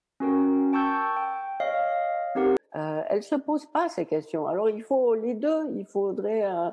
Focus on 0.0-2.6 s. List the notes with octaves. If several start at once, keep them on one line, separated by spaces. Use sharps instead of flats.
C#4 F#4 A#4 G5
G5 A5 C#6 E6 G6
G5
C#5 D#5 F5
C4 D#4 G4 A#4 F#5